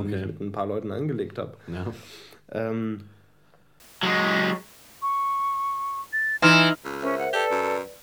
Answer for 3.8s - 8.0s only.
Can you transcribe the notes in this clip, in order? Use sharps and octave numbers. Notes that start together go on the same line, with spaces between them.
F#3 G#3
C#6
A6
E3 D#4 C6 F6 E7
C#2
C#4 A#4 C5 E5
F#5
G4 A4 B4 D5
F#2